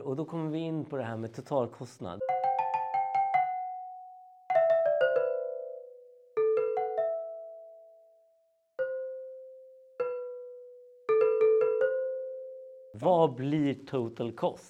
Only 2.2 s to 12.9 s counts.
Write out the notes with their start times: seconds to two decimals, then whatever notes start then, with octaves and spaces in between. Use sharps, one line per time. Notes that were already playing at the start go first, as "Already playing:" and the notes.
Already playing: C5
2.29 F#5
2.44 G5
2.59 A5
2.74 A5
2.94 G5
3.15 G5
3.34 F#5
4.50 F#5
4.55 E5
4.70 E5
4.86 D5
5.01 C5
5.16 B4
6.37 A4
6.57 B4
6.77 F#5
6.98 E5
8.79 C5
10.00 B4
11.09 A4
11.21 B4
11.41 A4
11.61 B4
11.81 C5